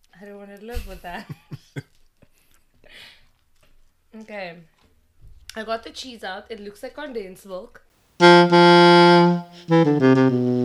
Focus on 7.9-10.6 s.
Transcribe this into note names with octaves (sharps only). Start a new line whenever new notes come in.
F3
F3
E3
D3
C3
C3
B2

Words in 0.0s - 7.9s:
I don't want to live with that. okay. I got the cheese out. It looks like condensed milk.